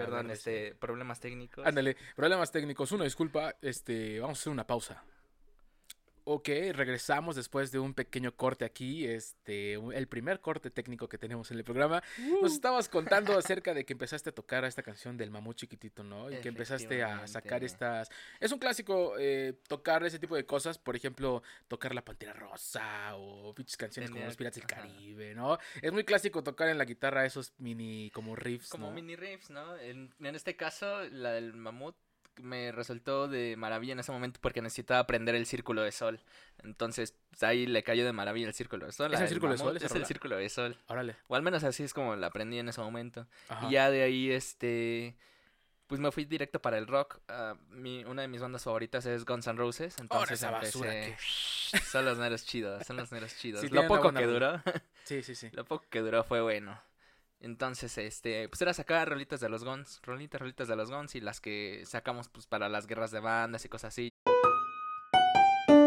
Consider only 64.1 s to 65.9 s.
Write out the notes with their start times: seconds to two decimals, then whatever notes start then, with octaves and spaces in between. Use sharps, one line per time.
64.27 B4
64.44 D#6
65.14 F#5
65.35 G5
65.68 D4